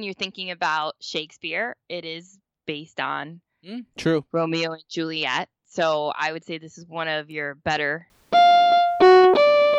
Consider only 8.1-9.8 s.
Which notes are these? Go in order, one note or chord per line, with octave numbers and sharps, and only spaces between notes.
F5
F#4
D5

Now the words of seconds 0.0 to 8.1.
you're thinking about Shakespeare, it is based on Mm, true. Romeo and Juliet. So I would say this is one of your better